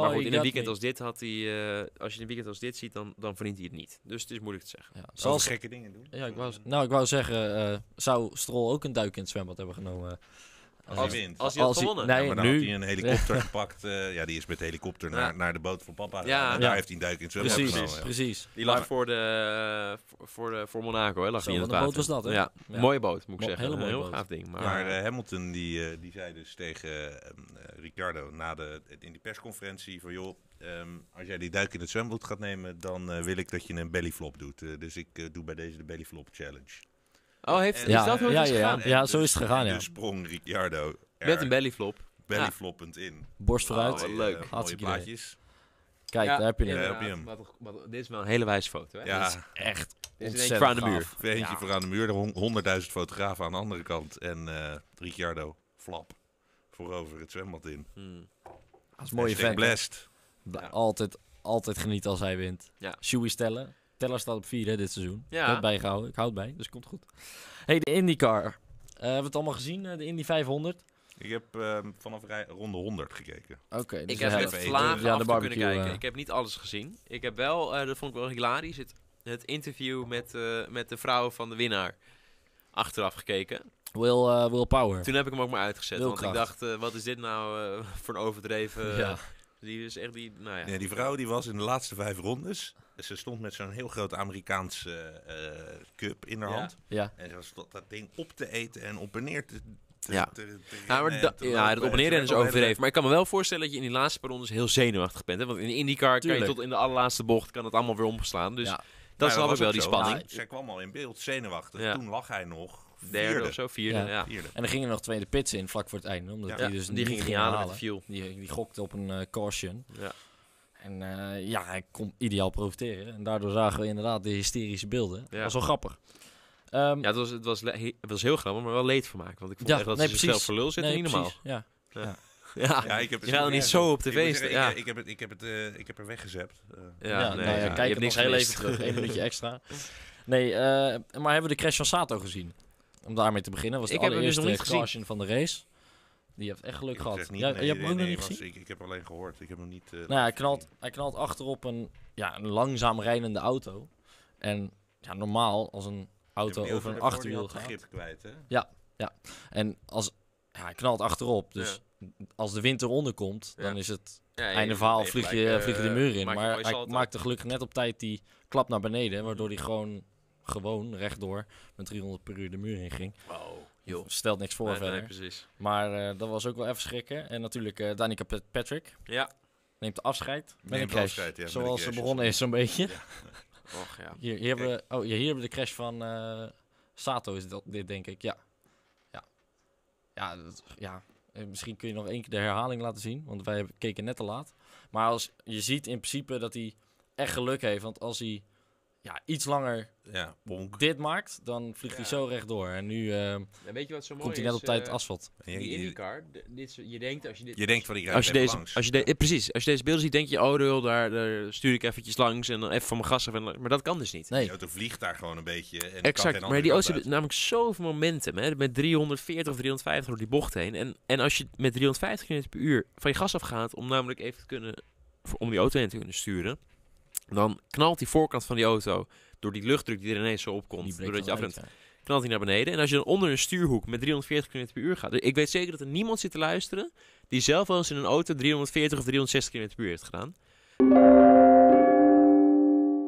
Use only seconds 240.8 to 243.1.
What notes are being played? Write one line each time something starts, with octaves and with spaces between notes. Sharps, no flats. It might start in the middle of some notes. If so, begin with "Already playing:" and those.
Already playing: C4 G4
D5
C5 F5
C5 F5
D4 G4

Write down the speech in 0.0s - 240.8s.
Oh, maar goed, in een weekend als dit had hij... eh, als je een weekend als dit ziet, dan, dan verdient hij het niet. Dus het is moeilijk te zeggen. Ja. Zoals, gekke dingen doen. ja, ik wou, nou, ik wou zeggen, eh, zou Stroll ook een duik in het zwembad hebben genomen? Als Als- hij wint. Als hij had Als hij- gewonnen. nee, Ja, maar dan nu- had hij een helikopter gepakt. eh, ja, die is met de helikopter naar, Ja. naar de boot van papa Ja. gegaan. En daar Ja. heeft hij een duik in het zwembad Precies, genomen. ja. precies. Die lag Maar- voor, de, voor, voor, de, voor Monaco, hè? Lag die in het een boot water. was dat, hè? Ja, Ja. mooie boot, moet ik Mo- zeggen. hele een mooie heel boot. gaaf ding. Maar, Maar eh, Hamilton die, eh, die zei dus tegen eh, eh, Ricciardo na de, in die persconferentie van joh, ehm, als jij die duik in het zwembad gaat nemen, dan eh, wil ik dat je een bellyflop doet. Eh, dus ik eh, doe bij deze de bellyflop challenge. Oh, heeft, En- is Ja, dat hoe het ja, is ja, gegaan? ja. Ja, zo is het gegaan, ja. Dus sprong Ricciardo er Met een bellyflop. bellyfloppend in. Borst vooruit. Oh, wat Mooie, leuk. mooie Hartstikke idee. plaatjes. Kijk, Ja. daar heb je hem. Ja, Ja, heb je hem. wat- wat- dit is wel een hele wijze foto, hè? Ja, Dat is echt Dit is ontzettend denk ik voor aan de muur. eentje voor aan de muur, er hon- 100.000 fotografen aan de andere kant. En eh, Ricciardo, flap, voorover het zwembad in. Hmm. Dat is een mooie vent. blessed. Ja. Altijd, altijd genieten als hij wint. Ja. Shoei stellen. Teller staat op 4 hè, dit seizoen. Ja. Ik heb het bijgehouden. Ik houd het bij, dus komt goed. hey, de IndyCar. hebben we het allemaal gezien, eh, de Indy 500? Ik heb ehm, vanaf rij- ronde 100 gekeken. Oké, dus Ik heb het vlagen. Ja, af de kunnen kijken. eh. Ik heb niet alles gezien. Ik heb wel, eh, dat vond ik wel hilarisch, het, het interview met, eh, met de vrouw van de winnaar achteraf gekeken. Will, Will Power. Toen heb ik hem ook maar uitgezet, want ik dacht, wat is dit nou eh, voor een overdreven... ja. Die is echt die, nou ja. Ja, die vrouw die was in de laatste vijf rondes. Ze stond met zo'n heel groot Amerikaanse eh, cup in haar Ja. hand. ja. En ze stond dat ding op te eten en op en neer te, te, Ja. te, te Ja, maar da- ja, het op en En neer is overdreven. Maar ik kan me wel voorstellen dat je in die laatste paar rondes heel zenuwachtig bent. Hè? Want in de IndyCar kan je tot in de allerlaatste bocht kan het allemaal weer omslaan. Dus Ja. dat Maar snap ik was wel, die zo. spanning. Zij kwam al in beeld, zenuwachtig. Ja. Toen lag hij nog Derde vierde. of zo, vierde. Ja. Ja. Vierde. En er gingen nog twee de pits in, vlak voor het einde. Omdat Ja. die Ja, dus die niet ging ging halen met halen. de fuel. Die, die gokte op een eh, caution. Ja. En eh, ja, hij kon ideaal profiteren. En daardoor zagen we inderdaad de hysterische beelden. Ja. Dat was wel grappig. Ehm, Ja, het was, het, was, het was heel grappig, maar wel leed van maken. Want ik vond Ja, echt dat nee, ze zichzelf voor lul zitten, nee, niet normaal. precies, Ja. Ja, Ja, ik heb je gaat er niet zo op tv Ik, zeggen, Ja, ik, ik heb het, ik heb het, eh, ik heb er weggezept. Eh, ja, Ja, nee, nou ja, ja, kijk het niks heel even terug. Eén minuutje extra. Nee, eh, maar hebben we de crash van Sato gezien? Om daarmee te beginnen. was de Ik heb hem dus allereerste nog niet gezien. caution van de race. Die heeft echt geluk ik gehad. zeg niet, Ja, nee, je hebt hem ook nee, nog niet gezien? Ik, ik heb alleen gehoord. Ik heb hem niet. eh, Nou ja, hij knalt, hij knalt achterop een, ja, een langzaam rijdende auto. En ja, normaal als een auto over een achterwiel gaat. grip kwijt, hè? En als ja, hij knalt achterop, dus als de wind eronder komt, dan Ja. is het Ja, einde verhaal, vlieg je, eh, vlieg je de muur in. Maar hij salto. maakte gelukkig net op tijd die klap naar beneden, waardoor hij gewoon, gewoon rechtdoor met 300 per uur de muur in ging. Wow, joh. Stelt niks voor Nee, verder. nee, precies. Maar eh, dat was ook wel even schrikken. En natuurlijk eh Danica Pat- Patrick Ja, neemt afscheid met Neemt een crash. afscheid, ja, zoals ze begonnen is zo'n beetje. och ja. Hier, hier, hebben we, oh, ja, hier hebben we de crash van eh, Sato, is dat, dit denk ik. Ja, ja. Ja, dat, ja. Misschien kun je nog één keer de herhaling laten zien, want wij keken net te laat. Maar als, je ziet in principe dat hij echt geluk heeft, want als hij ja, iets langer Ja, bonk. dit maakt, dan vliegt hij zo rechtdoor. En nu eh, En weet je wat zo mooi komt hij net op tijd eh, asfalt. Die IndyCar, dit, je denkt als je dit... je denkt van die als je deze, langs. als je de, eh, precies, als je deze beelden ziet, denk je, oh, joh, daar, daar stuur ik eventjes langs en dan even van mijn gas af. En, maar dat kan dus niet. Nee, Die auto vliegt daar gewoon een beetje. En Exact, maar die auto's hebben namelijk zoveel momentum. Hè, met 340 of 350 door die bocht heen. En, en als je met 350 km per uur van je gas afgaat, om namelijk even te kunnen, om die auto heen te kunnen sturen, dan knalt die voorkant van die auto door die luchtdruk die er ineens zo opkomt, doordat je afremt, ja. knalt hij naar beneden. En als je dan onder een stuurhoek met 340 km per uur gaat, dus ik weet zeker dat er niemand zit te luisteren die zelf wel eens in een auto 340 of 360 km per uur heeft gedaan.